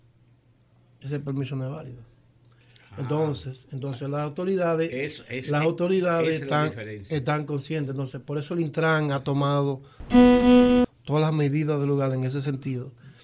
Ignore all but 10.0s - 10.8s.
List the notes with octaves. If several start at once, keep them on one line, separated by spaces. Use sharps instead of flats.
B3
B3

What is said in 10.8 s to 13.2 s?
todas las medidas del lugar en ese sentido.